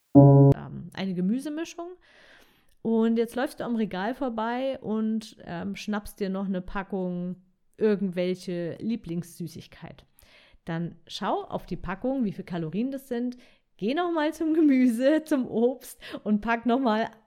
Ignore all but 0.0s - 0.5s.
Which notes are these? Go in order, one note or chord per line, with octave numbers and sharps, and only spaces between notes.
C#3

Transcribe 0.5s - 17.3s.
ähm, eine Gemüsemischung. Und jetzt läufst du am Regal vorbei und ähm, schnappst dir noch eine Packung irgendwelche Lieblingssüßigkeit. Dann schau auf die Packung, wie viele Kalorien das sind. Geh nochmal zum Gemüse, zum Obst und pack nochmal